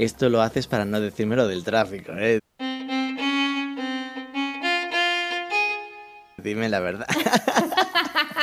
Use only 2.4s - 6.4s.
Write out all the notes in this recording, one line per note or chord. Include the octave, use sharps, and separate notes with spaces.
C4
C4
C#4
C4
C#4
F4
F4
G#4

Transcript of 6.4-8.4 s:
Dime la verdad.